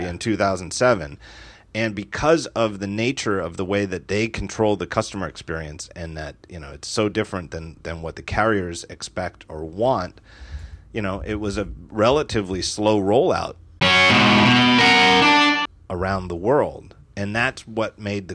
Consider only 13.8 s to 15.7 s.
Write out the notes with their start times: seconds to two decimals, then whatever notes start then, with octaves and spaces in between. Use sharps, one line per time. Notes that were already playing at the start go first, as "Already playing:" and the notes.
13.82 F#3 C#4
14.10 G#2 B2
14.45 B2
14.78 A#4 F#5
15.22 D4